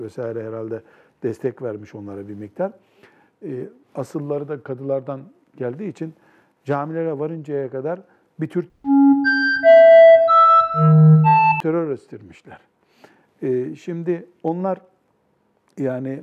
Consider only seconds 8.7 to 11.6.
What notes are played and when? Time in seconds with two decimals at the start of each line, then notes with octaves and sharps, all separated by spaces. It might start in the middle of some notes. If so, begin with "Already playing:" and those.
8.87 C#4
9.25 G6
9.64 E5
10.28 E6
10.76 D#3
11.25 A5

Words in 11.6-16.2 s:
terör estirmişler. E, şimdi onlar yani